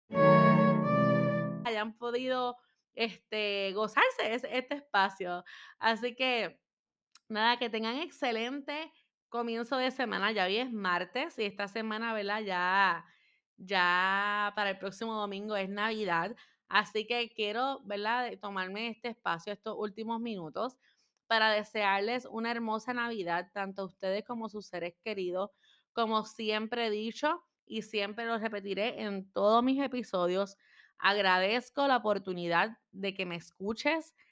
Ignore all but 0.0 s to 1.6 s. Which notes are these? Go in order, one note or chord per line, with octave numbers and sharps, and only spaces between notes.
D#3 F#3 A3 C#5
C3 E3 G#3 D5